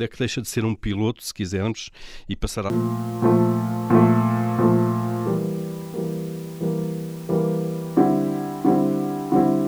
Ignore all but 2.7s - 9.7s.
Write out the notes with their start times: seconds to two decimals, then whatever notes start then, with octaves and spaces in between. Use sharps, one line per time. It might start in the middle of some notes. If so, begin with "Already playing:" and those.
Already playing: A#2 F3 A3
3.22 A#2 F3 A3
3.90 A#2 F3 A3
4.58 A#2 F3 A3
5.26 E3 G3 A#3
5.93 E3 G3 A#3
6.61 E3 G3 A#3
7.29 E3 G3 A#3
7.96 D3 G3 C4 E4
8.65 D3 G3 C4 E4
9.32 D3 G3 C4 E4